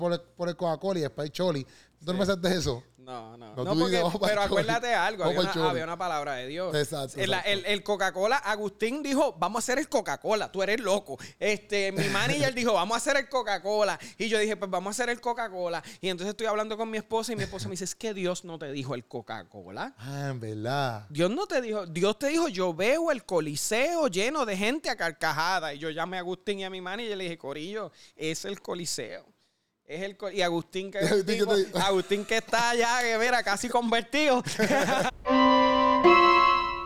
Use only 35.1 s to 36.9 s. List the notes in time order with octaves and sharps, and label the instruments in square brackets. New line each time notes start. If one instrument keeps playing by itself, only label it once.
[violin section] C4 B5 [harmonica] D5 C6
[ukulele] F4 [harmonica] C#5 [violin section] B5 C6 E6